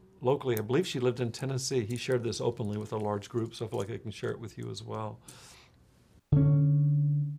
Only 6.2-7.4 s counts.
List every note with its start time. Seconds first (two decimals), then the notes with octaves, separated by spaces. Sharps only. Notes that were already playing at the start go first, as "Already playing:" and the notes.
6.32 D3 C#4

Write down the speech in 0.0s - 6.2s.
locally. I believe she lived in Tennessee. He shared this openly with a large group, so I feel like I can share it with you as well.